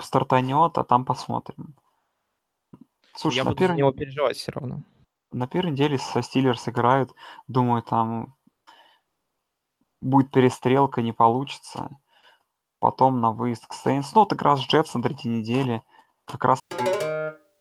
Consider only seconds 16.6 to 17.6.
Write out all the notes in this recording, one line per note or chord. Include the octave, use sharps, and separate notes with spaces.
F3
B2
F#3
G#3
D#3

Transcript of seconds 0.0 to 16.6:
стартанет, а там посмотрим. Слушай, я буду первый... за него переживать все равно на первой неделе со Стиллерс играют. Думаю, там будет перестрелка, не получится. Потом на выезд к Сейнс. Ну, вот игра с Джетс на третьей неделе. Как раз